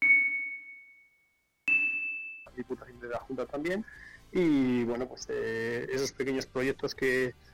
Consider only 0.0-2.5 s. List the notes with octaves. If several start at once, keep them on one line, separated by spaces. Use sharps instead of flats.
C#7
E7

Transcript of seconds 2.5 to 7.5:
diputación de la Junta también, y bueno pues eh, esos pequeños proyectos que,